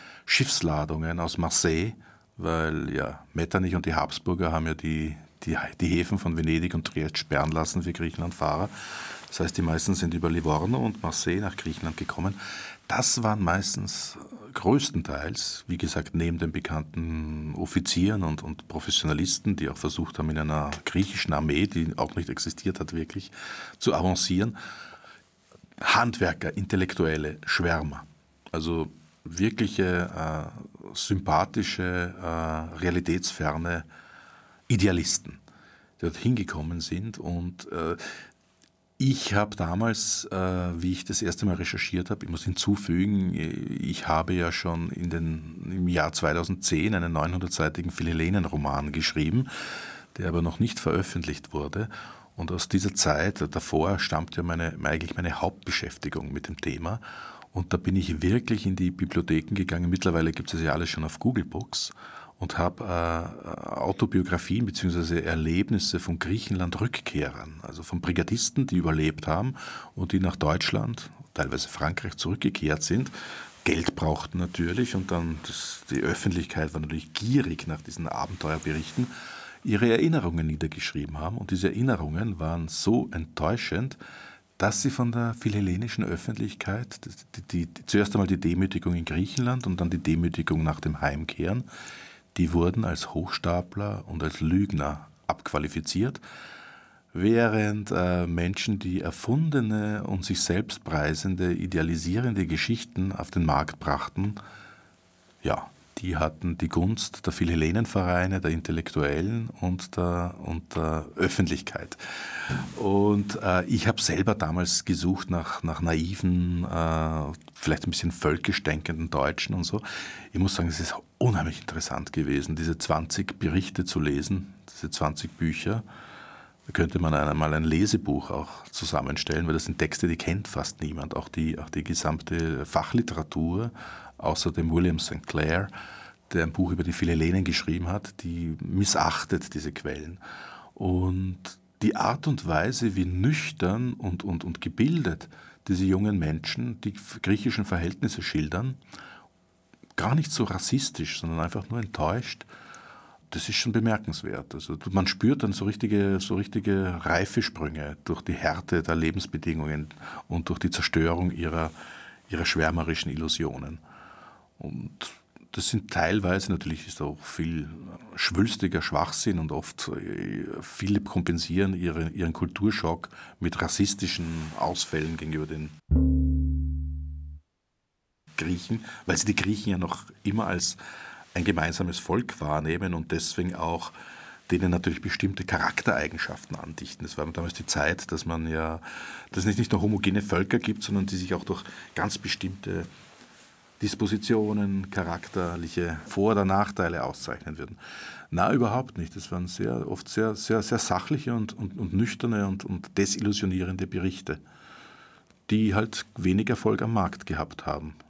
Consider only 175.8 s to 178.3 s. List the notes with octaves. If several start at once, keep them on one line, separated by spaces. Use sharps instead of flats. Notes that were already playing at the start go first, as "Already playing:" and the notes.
D2 C4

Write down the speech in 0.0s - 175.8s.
Schiffsladungen aus Marseille, weil ja Metternich und die Habsburger haben ja die, die, die Häfen von Venedig und Triest sperren lassen für Griechenlandfahrer. Das heißt, die meisten sind über Livorno und Marseille nach Griechenland gekommen. Das waren meistens größtenteils, wie gesagt, neben den bekannten Offizieren und, und Professionalisten, die auch versucht haben, in einer griechischen Armee, die auch nicht existiert hat, wirklich zu avancieren, Handwerker, Intellektuelle, Schwärmer. Also wirkliche äh, sympathische, äh, realitätsferne Idealisten, die dort hingekommen sind. Und äh, ich habe damals, äh, wie ich das erste Mal recherchiert habe, ich muss hinzufügen, ich habe ja schon in den, im Jahr 2010 einen 900-seitigen Philhellenen-Roman geschrieben, der aber noch nicht veröffentlicht wurde. Und aus dieser Zeit, davor stammt ja meine, eigentlich meine Hauptbeschäftigung mit dem Thema. Und da bin ich wirklich in die Bibliotheken gegangen. Mittlerweile gibt es ja alles schon auf Google Books und habe äh, Autobiografien bzw. Erlebnisse von Griechenland-Rückkehrern, also von Brigadisten, die überlebt haben und die nach Deutschland, teilweise Frankreich zurückgekehrt sind. Geld brauchten natürlich und dann das, die Öffentlichkeit war natürlich gierig nach diesen Abenteuerberichten, ihre Erinnerungen niedergeschrieben haben. Und diese Erinnerungen waren so enttäuschend, dass sie von der philhellenischen Öffentlichkeit die, die, zuerst einmal die Demütigung in Griechenland und dann die Demütigung nach dem Heimkehren die wurden als Hochstapler und als Lügner abqualifiziert, während äh, Menschen, die erfundene und sich selbst preisende, idealisierende Geschichten auf den Markt brachten, ja, die hatten die Gunst der Philhellenenvereine, der Intellektuellen und der, und der Öffentlichkeit. Und äh, ich habe selber damals gesucht nach, nach naiven, äh, vielleicht ein bisschen völkisch denkenden Deutschen und so. Ich muss sagen, es ist unheimlich interessant gewesen, diese 20 Berichte zu lesen, diese 20 Bücher. Da könnte man einmal ein Lesebuch auch zusammenstellen, weil das sind Texte, die kennt fast niemand. Auch die, auch die gesamte Fachliteratur, außer dem William St. Clair, der ein Buch über die Philhellenen geschrieben hat, die missachtet diese Quellen. Und die Art und Weise, wie nüchtern und, und, und gebildet diese jungen Menschen die griechischen Verhältnisse schildern, gar nicht so rassistisch, sondern einfach nur enttäuscht, das ist schon bemerkenswert. Also man spürt dann so richtige, so richtige Reifesprünge durch die Härte der Lebensbedingungen und durch die Zerstörung ihrer, ihrer schwärmerischen Illusionen. Und das sind teilweise, natürlich ist auch viel schwülstiger Schwachsinn und oft äh, viele kompensieren ihren, ihren Kulturschock mit rassistischen Ausfällen gegenüber den